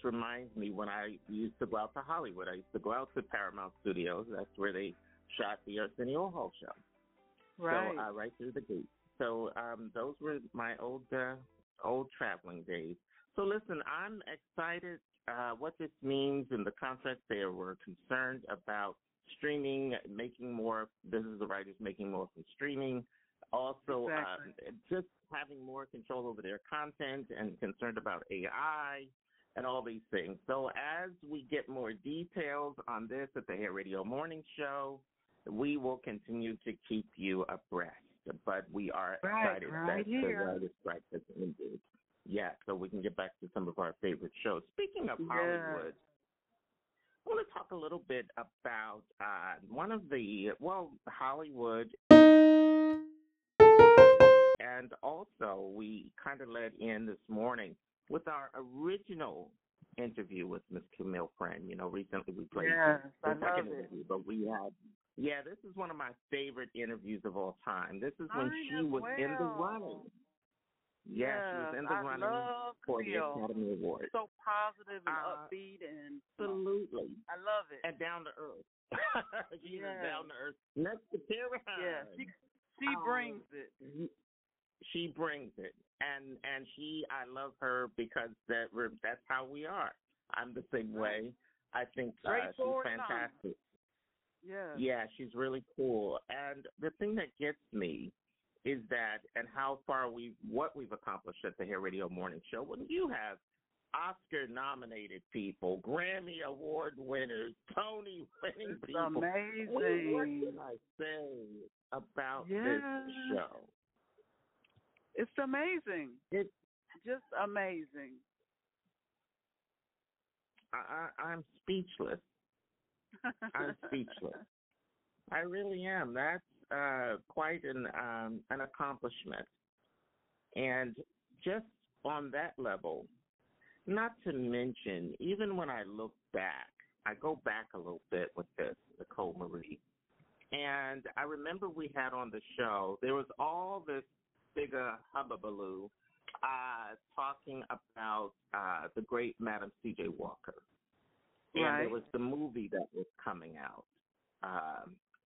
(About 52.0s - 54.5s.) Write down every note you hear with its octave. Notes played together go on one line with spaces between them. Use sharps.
D#4
A4
A#4
C5
C5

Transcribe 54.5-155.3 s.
and also we kind of led in this morning with our original interview with Miss Camille Friend. You know, recently we played Yes, the I second love it. interview, but we had, yeah, this is one of my favorite interviews of all time. This is when Mine she as was in the well. Running. Yeah, she was in the I running love for the Academy Award. So positive and Uh, upbeat and Absolutely. I love it. And down to earth. She's Yes. down to earth. Next to Yeah, she she Um, brings it. She brings it, and and she, I love her because that we're, that's how we are. I'm the same way. I think uh, she's Straightforward and honest. fantastic. Yeah. Yeah, she's really cool. And the thing that gets me is that and how far we what we've accomplished at the Hair Radio Morning Show when you have Oscar nominated people, Grammy award winners, Tony winning It's people. amazing. What can I say about this show? It's amazing. It's just amazing. I, I I'm speechless. I'm speechless. I really am. That's uh, quite an um, an accomplishment. And just on that level, not to mention, even when I look back, I go back a little bit with this, Nicole Marie. And I remember we had on the show, there was all this bigger hubbubaloo uh, talking about uh, the great Madam C.J. Walker. And Right. there was the movie that was coming out um,